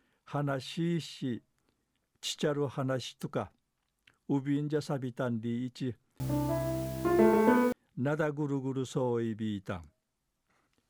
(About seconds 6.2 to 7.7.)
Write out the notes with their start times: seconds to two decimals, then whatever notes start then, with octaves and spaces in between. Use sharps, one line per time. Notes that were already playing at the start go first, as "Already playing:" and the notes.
Already playing: C2 C3
6.29 D4
6.49 E4
7.05 F4
7.19 A3
7.33 A3
7.47 B3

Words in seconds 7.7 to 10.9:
なだぐるぐるそういびいたん。